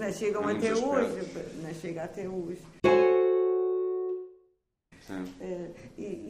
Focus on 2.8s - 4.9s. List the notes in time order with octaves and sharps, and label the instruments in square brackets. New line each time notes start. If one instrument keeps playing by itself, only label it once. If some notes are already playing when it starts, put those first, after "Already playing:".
[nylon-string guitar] F#4 A4 C5 C#5 F#5 G#5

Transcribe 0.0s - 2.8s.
não chegam até hoje, não chega até hoje.